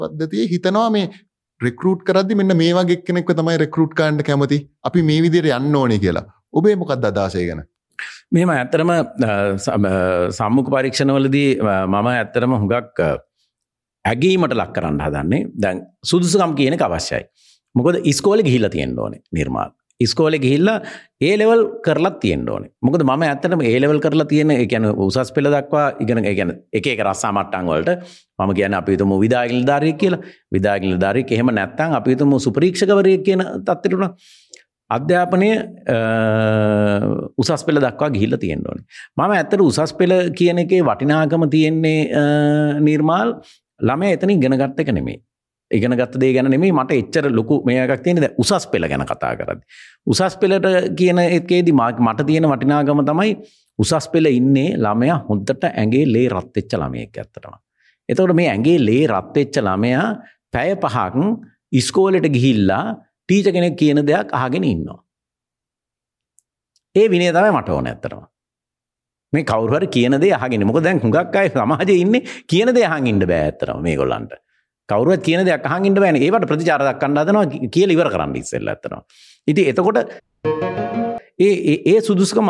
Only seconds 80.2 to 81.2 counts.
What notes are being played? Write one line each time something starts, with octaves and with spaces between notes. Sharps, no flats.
D#3 A#4
F#3 F5
G#3 F5
A#3 A#4